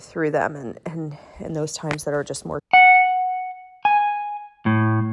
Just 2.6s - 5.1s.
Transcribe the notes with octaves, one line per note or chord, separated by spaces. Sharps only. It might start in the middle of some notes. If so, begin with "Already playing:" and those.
F#5
G#5
A2